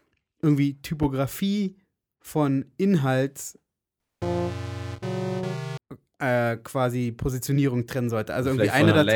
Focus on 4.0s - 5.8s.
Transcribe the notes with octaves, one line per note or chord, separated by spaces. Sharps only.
F#2 A#2 F3
A#2 C#3 F#3
C3 D#3